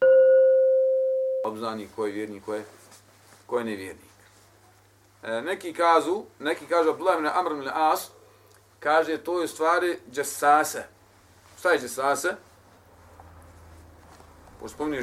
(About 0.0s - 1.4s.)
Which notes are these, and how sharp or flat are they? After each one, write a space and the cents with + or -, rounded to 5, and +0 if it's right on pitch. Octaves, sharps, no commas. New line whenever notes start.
C5 +5